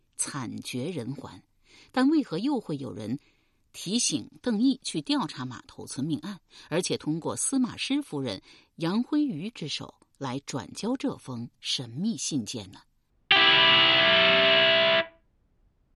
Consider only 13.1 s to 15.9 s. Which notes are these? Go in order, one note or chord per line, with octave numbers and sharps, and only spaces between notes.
E4 G4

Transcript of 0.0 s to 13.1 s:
惨绝人寰。但为何又会有人提醒邓毅去调查马头村命案，而且通过司马师夫人杨辉瑜之手来转交这封神秘信件呢？